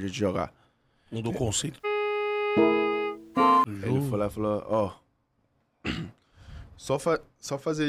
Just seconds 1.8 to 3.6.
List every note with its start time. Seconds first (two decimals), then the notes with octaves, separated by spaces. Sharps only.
1.85 G#4
2.57 A3 E4 A#4
3.37 A#3 C4 A4 C6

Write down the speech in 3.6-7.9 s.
do jogo. Ele foi lá e falou, ó. só, fa só fazer